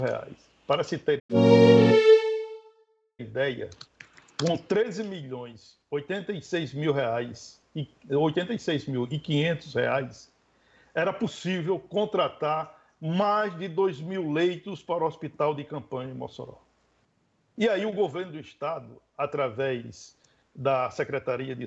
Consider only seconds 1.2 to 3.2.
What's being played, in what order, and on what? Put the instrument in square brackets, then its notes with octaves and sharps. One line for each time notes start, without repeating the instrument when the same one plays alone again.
[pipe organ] A#2 F#3 A#3 C#4 [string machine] A#4
[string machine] A4